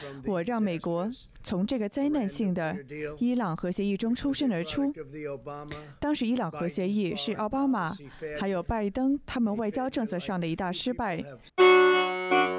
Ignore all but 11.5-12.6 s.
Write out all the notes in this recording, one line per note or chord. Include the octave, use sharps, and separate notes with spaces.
F#3 D4 F#4
F#3
F#2 D4 F#4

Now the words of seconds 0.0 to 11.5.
我让美国从这个灾难性的伊朗核协议中抽身而出。当时伊朗核协议是奥巴马还有拜登他们外交政策上的一大失败，